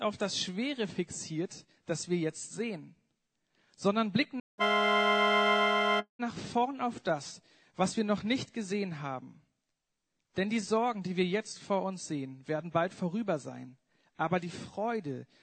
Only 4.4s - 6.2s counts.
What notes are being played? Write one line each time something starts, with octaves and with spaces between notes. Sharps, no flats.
G#3 E5 F5 C6